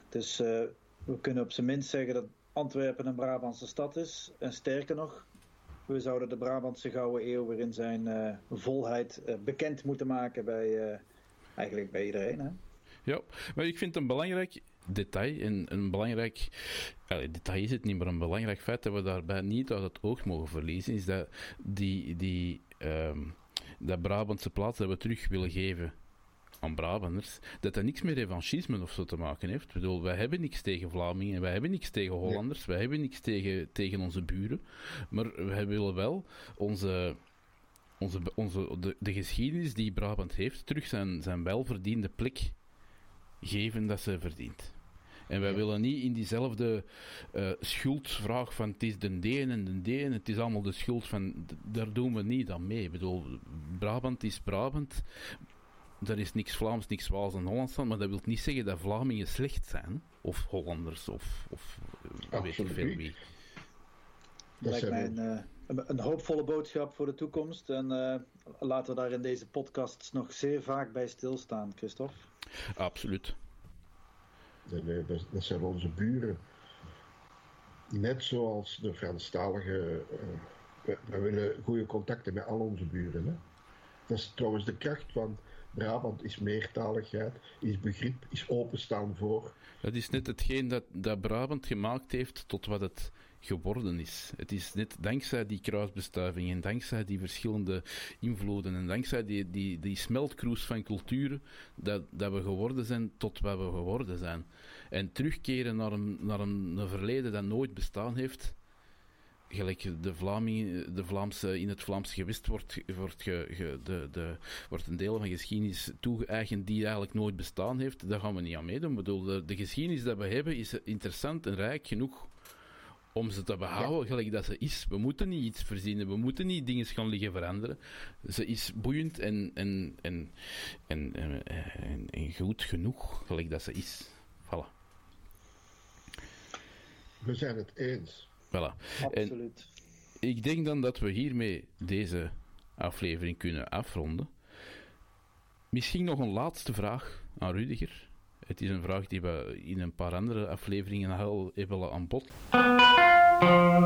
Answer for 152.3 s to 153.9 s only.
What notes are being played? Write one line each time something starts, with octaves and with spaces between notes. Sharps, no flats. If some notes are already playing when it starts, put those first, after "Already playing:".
B3
B4
F4
F3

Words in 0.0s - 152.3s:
Dus uh, we kunnen op zijn minst zeggen dat Antwerpen een Brabantse stad is. En sterker nog, we zouden de Brabantse Gouden Eeuw weer in zijn uh, volheid uh, bekend moeten maken bij, uh, eigenlijk bij iedereen. Hè? Ja, maar ik vind een belangrijk detail, en een belangrijk, detail is het niet, maar een belangrijk feit dat we daarbij niet uit het oog mogen verliezen, is dat die, die, um, dat Brabantse plaats dat we terug willen geven aan Brabanders, dat dat niks met revanchisme of zo te maken heeft. Ik bedoel, wij hebben niks tegen Vlamingen, wij hebben niks tegen Hollanders, wij hebben niks tegen, tegen onze buren, maar wij willen wel onze, onze, onze, de, de geschiedenis die Brabant heeft, terug zijn, zijn welverdiende plek geven dat ze verdient. En wij willen niet in diezelfde uh, schuldvraag van het is de deen en de deen, het is allemaal de schuld van... Daar doen we niet aan mee. Ik bedoel, Brabant is Brabant. Er is niks Vlaams, niks Waals en Hollands aan, maar dat wil niet zeggen dat Vlamingen slecht zijn. Of Hollanders, of, of weet ik veel wie. Dat lijkt mij een, uh, een, hoopvolle boodschap voor de toekomst. En uh, laten we daar in deze podcasts nog zeer vaak bij stilstaan, Christophe. Absoluut. Nee, dat, dat, zijn onze buren. Net zoals de Franstalige. Uh, we, willen goede contacten met al onze buren. Hè? Dat is trouwens de kracht van Brabant is meertaligheid, is begrip, is openstaan voor. Dat is net hetgeen dat, dat Brabant gemaakt heeft tot wat het geworden is. Het is net dankzij die kruisbestuiving en dankzij die verschillende invloeden en dankzij die, die, die smeltkroes van culturen dat, dat we geworden zijn tot wat we geworden zijn. En terugkeren naar een, naar een, een verleden dat nooit bestaan heeft, gelijk de, Vlaming, de Vlaamse, in het Vlaamse gewest wordt, wordt, ge, de, de, wordt een deel van geschiedenis toegeëigend die eigenlijk nooit bestaan heeft. Daar gaan we niet aan meedoen. Ik bedoel, de, de geschiedenis die we hebben is interessant en rijk genoeg om ze te behouden gelijk dat ze is. We moeten niet iets verzinnen, we moeten niet dingen gaan liggen veranderen. Ze is boeiend en, en, en, en, en, en goed genoeg gelijk dat ze is. Voilà. We zijn het eens. Voilà. Absoluut. En ik denk dan dat we hiermee deze aflevering kunnen afronden. Misschien nog een laatste vraag aan Rudiger. Het is een vraag die we in een paar andere afleveringen al hebben aan bod